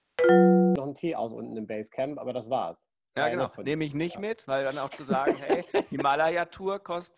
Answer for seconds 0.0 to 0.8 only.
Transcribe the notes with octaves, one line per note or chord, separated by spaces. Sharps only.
B4
F4
F#3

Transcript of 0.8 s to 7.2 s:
noch einen Tee aus unten im Basecamp, aber das war's. Ja, genau. Nehme ich nicht Ja. mit, weil dann auch zu sagen, hey, Himalaya-Tour kostet